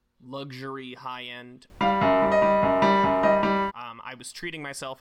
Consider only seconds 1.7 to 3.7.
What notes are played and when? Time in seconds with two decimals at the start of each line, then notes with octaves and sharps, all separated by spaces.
1.81 G3 F5
2.01 F#2
2.22 G3
2.32 D#5
2.42 G3
2.63 F#2
2.82 G3
3.03 F#2
3.23 G3 D#5
3.43 G3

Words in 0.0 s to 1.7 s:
luxury high end.